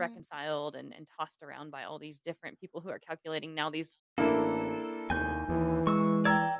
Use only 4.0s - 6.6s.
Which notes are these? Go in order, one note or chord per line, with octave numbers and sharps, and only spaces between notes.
A1 A#3 D4 E4 A4
F1 D#2 G#5 G6
D#2 E3
G#3 C#6 E6
D5 G5 A#5 E6 G#6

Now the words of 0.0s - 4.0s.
reconciled and, and tossed around by all these different people who are calculating now these